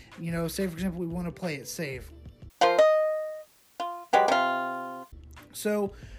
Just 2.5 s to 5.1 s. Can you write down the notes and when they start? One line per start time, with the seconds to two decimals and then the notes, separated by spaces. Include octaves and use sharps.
2.61 F3 F4 A#4 C5
2.79 D#5
3.80 F4
4.13 F#3 G#3 G4 B4
4.28 C3 F4